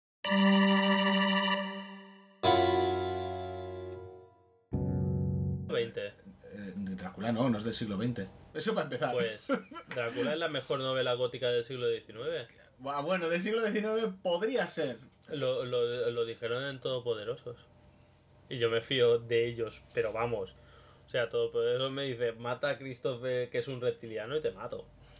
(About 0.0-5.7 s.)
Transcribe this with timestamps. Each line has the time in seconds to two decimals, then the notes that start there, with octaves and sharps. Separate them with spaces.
0.25 G3 D5 A#5 B5
2.44 F#2 E4 F4 F#5 B5
4.73 C#2 F#2 B2